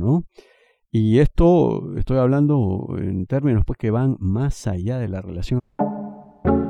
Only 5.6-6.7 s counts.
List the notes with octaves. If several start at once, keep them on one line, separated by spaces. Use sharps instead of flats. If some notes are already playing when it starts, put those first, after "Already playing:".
D3 G#3 D4
E2 C#3 F#3 A3 C#4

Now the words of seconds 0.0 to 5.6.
¿no? Y esto estoy hablando en términos pues que van más allá de la relación